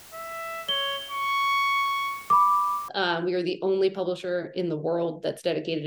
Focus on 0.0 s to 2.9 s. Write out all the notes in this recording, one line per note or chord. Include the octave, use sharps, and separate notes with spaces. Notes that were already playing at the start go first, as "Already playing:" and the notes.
E5
C#5 G7
C#6
B5 D6